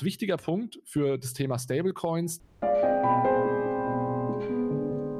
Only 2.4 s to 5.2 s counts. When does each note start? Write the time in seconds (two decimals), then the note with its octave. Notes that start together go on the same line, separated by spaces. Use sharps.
2.62 G#3 D5 F5
2.83 C4 D#5 G5
3.03 B2 G5 B5
3.24 B2 G#4 C5
3.45 G#3
3.65 C4
3.87 B2
4.08 B2
4.29 G#3
4.49 B3
4.70 D3
4.91 D3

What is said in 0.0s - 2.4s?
wichtiger Punkt für das Thema Stablecoins,